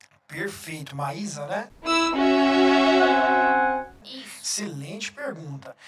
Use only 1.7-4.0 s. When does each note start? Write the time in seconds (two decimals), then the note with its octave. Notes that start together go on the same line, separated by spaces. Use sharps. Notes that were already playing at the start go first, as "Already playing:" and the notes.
1.83 E4 E6
2.15 C#4 F#4 E5
2.99 C4 F#5 G#5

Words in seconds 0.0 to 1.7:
Perfeito, Maísa, né?